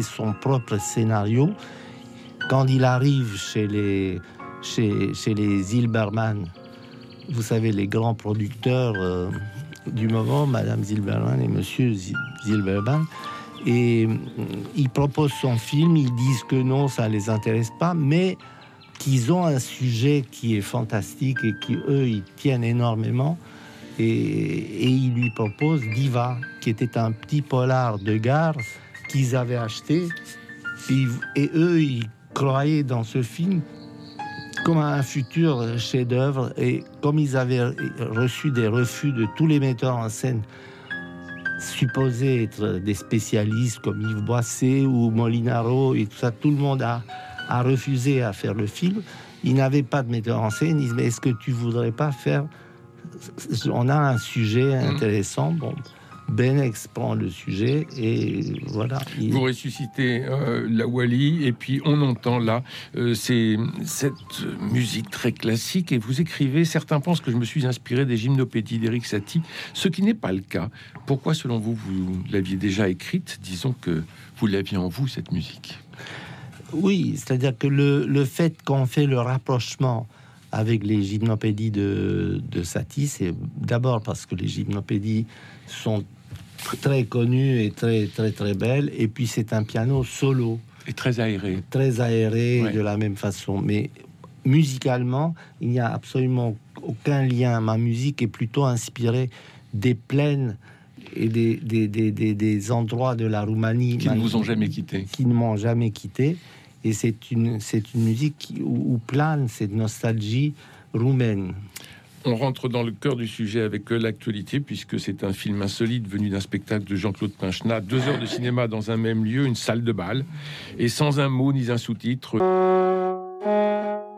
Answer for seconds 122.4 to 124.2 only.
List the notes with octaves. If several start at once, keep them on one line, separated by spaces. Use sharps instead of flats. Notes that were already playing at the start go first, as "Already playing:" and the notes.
Already playing: F#3
G#3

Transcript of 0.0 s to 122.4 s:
son propre scénario. Quand il arrive chez les, chez, les Zilberman, vous savez, les grands producteurs euh, du moment, Madame Zilberman et Monsieur Zilberman, et euh, il propose son film, ils disent que non, ça les intéresse pas, mais qu'ils ont un sujet qui est fantastique et qui, eux, ils tiennent énormément. Et, il lui propose Diva, qui était un petit polar de gare qu'ils avaient acheté. Et, eux, ils croyaient dans ce film comme un futur chef-d'œuvre. Et comme ils avaient reçu des refus de tous les metteurs en scène supposés être des spécialistes comme Yves Boisset ou Molinaro et tout ça, tout le monde a, refusé à faire le film. Ils n'avaient pas de metteur en scène. Ils disent Mais est-ce que tu voudrais pas faire on a un sujet mmh. intéressant. Bon, Benex prend le sujet et voilà. Vous ressuscitez euh, la Wally et puis on entend là euh, c'est cette musique très classique et vous écrivez. Certains pensent que je me suis inspiré des gymnopédies d'Eric Satie, ce qui n'est pas le cas. Pourquoi, selon vous, vous l'aviez déjà écrite? Disons que vous l'aviez en vous cette musique. Oui, c'est-à-dire que le, le fait qu'on fait le rapprochement avec les gymnopédies de, de Satie, c'est d'abord parce que les gymnopédies sont très connues et très très très belles, et puis c'est un piano solo. Et très aéré. Très aéré de la même façon. Mais musicalement, il n'y a absolument aucun lien. Ma musique est plutôt inspirée des plaines et des, des, des, des- des endroits de la Roumanie Qui ne vous ont jamais quitté. qui ne m'ont jamais quitté. Et c'est une, c'est une musique où, où plane cette nostalgie roumaine. On rentre dans le cœur du sujet avec euh, l'actualité, puisque c'est un film insolite venu d'un spectacle de Jean-Claude Pinchenat. Deux heures de cinéma dans un même lieu, une salle de bal, et sans un mot ni un sous-titre,